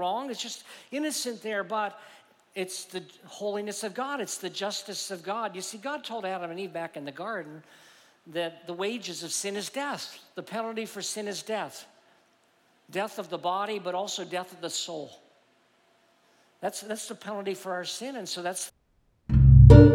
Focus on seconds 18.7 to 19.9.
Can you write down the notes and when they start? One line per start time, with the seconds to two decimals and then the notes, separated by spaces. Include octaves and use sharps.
19.29 C2 G#2
19.70 D4 A#4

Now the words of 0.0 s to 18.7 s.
wrong. It's just innocent there, but it's the holiness of God, it's the justice of God. You see, God told Adam and Eve back in the garden that the wages of sin is death. The penalty for sin is death death of the body, but also death of the soul. That's, that's the penalty for our sin. And so that's